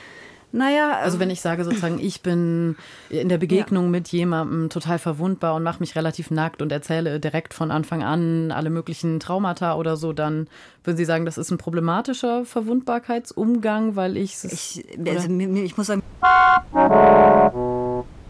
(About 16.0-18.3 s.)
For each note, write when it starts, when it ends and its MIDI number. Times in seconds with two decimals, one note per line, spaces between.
16.24 16.56 78
16.24 16.56 84
16.24 16.56 85
16.24 16.56 89
16.75 16.87 54
16.75 16.87 61
16.75 16.87 63
16.88 17.47 50
16.88 17.47 54
16.88 17.47 56
16.88 17.47 57
17.51 18.00 47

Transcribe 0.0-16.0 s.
Naja. Also wenn ich sage sozusagen, ich bin in der Begegnung ja. mit jemandem total verwundbar und mache mich relativ nackt und erzähle direkt von Anfang an alle möglichen Traumata oder so, dann würden Sie sagen, das ist ein problematischer Verwundbarkeitsumgang, weil ich ich, also ich muss sagen,